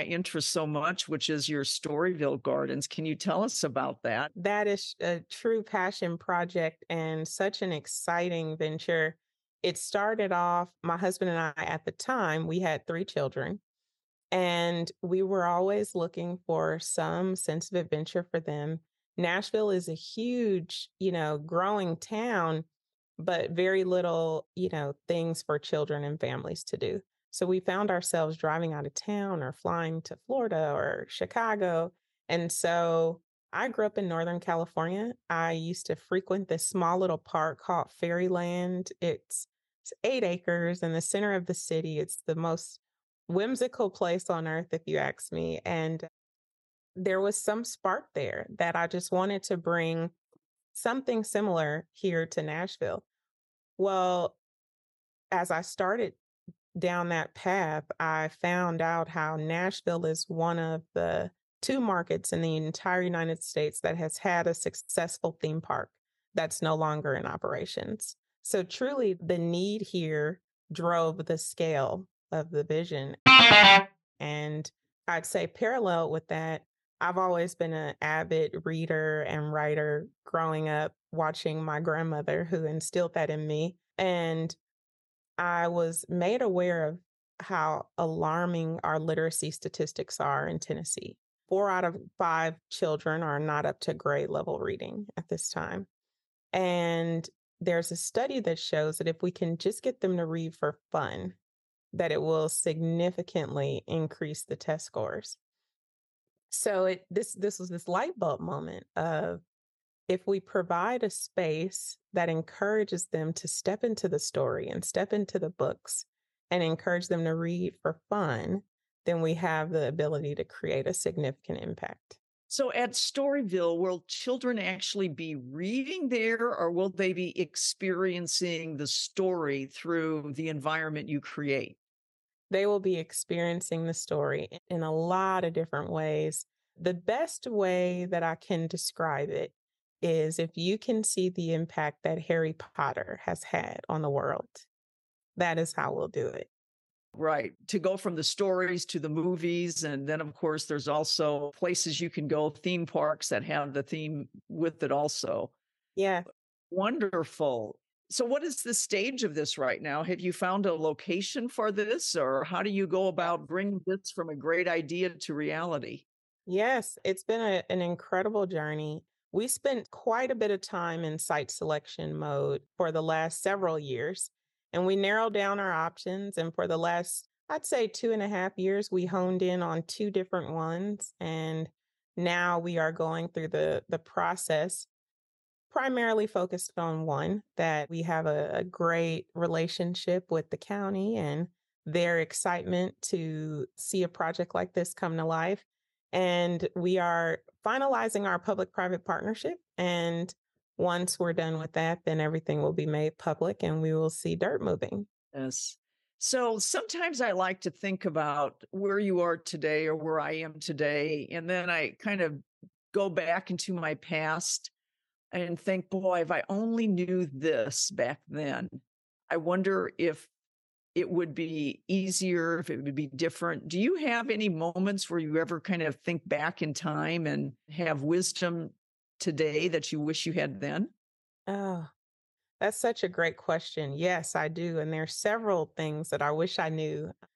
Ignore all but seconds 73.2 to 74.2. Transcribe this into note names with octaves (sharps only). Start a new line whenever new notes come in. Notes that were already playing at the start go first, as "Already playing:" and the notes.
C4
A#3
G#3
G3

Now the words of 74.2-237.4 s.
And I'd say parallel with that, I've always been an avid reader and writer growing up, watching my grandmother who instilled that in me. And I was made aware of how alarming our literacy statistics are in Tennessee. Four out of five children are not up to grade level reading at this time. And there's a study that shows that if we can just get them to read for fun, that it will significantly increase the test scores. So it this this was this light bulb moment of if we provide a space that encourages them to step into the story and step into the books and encourage them to read for fun, then we have the ability to create a significant impact. So at Storyville, will children actually be reading there or will they be experiencing the story through the environment you create? They will be experiencing the story in a lot of different ways. The best way that I can describe it is if you can see the impact that Harry Potter has had on the world, that is how we'll do it. Right. To go from the stories to the movies. And then, of course, there's also places you can go, theme parks that have the theme with it also. Yeah. Wonderful. So, what is the stage of this right now? Have you found a location for this, or how do you go about bringing this from a great idea to reality? Yes, it's been a, an incredible journey. We spent quite a bit of time in site selection mode for the last several years, and we narrowed down our options. And for the last, I'd say, two and a half years, we honed in on two different ones. And now we are going through the, the process primarily focused on one that we have a, a great relationship with the county and their excitement to see a project like this come to life. And we are finalizing our public private partnership. And once we're done with that, then everything will be made public and we will see dirt moving. Yes. So sometimes I like to think about where you are today or where I am today. And then I kind of go back into my past and think, boy, if I only knew this back then, I wonder if it would be easier, if it would be different. Do you have any moments where you ever kind of think back in time and have wisdom today that you wish you had then? Oh, that's such a great question. Yes, I do. And there are several things that I wish I knew.